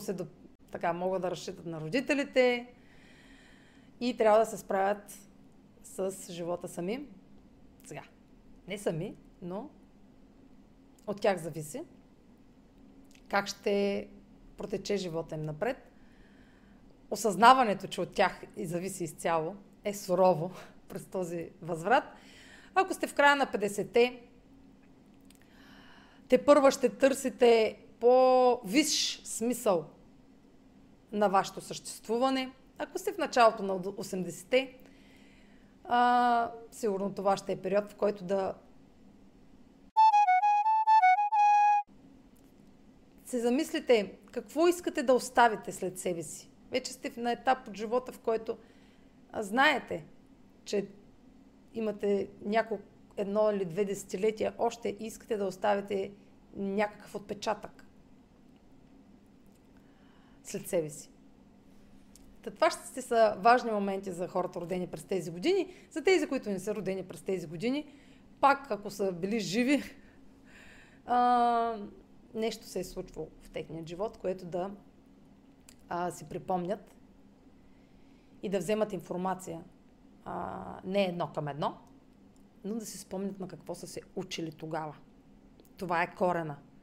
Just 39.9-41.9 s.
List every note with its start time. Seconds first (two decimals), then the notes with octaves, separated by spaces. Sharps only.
39.97 A5
40.12 G#5
40.27 F#5
40.41 G#5
40.64 A5
40.86 A5
41.01 F#5
41.17 G#5
41.31 A5
41.36 G#5